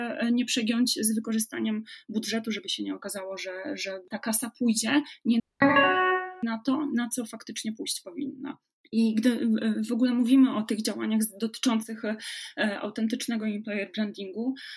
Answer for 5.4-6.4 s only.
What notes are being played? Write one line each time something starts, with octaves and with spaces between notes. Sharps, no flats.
C#4
D4
C#5
F#4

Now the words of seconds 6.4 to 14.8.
na to, na co faktycznie pójść powinna. I gdy w ogóle mówimy o tych działaniach dotyczących e, autentycznego employer brandingu,